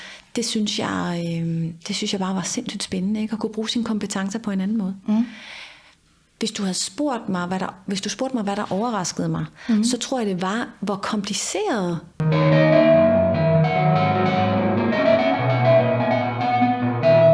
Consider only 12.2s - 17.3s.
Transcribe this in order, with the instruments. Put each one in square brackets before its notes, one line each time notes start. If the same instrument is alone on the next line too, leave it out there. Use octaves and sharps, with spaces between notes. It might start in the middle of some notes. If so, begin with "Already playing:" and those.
Already playing: [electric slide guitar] D#3
D#4 C#5
A#3 D#5
A#3 E5
F#2
F#2
D#3 E5
D#3
F#5
F#3
G#2 F#5
F#3
F#5
G#2
A#3
A#3
D#5
C#4
E5
C#4 F#5
B2 G#5
F#5
A#3
E5
A#2 D#5
B3 G#5
F#5
A#2
B3 F#5
B3
A#2
D#3 E5